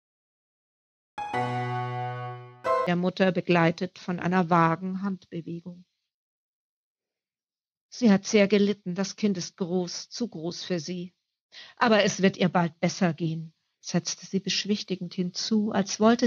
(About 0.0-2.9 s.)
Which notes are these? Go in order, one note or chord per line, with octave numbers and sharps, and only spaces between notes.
G#5
B2 F#5 B6
B4 C5 E5 C6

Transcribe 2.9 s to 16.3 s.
der Mutter, begleitet von einer vagen Handbewegung. Sie hat sehr gelitten, das Kind ist groß, zu groß für sie. Aber es wird ihr bald besser gehen, setzte sie beschwichtigend hinzu, als wollte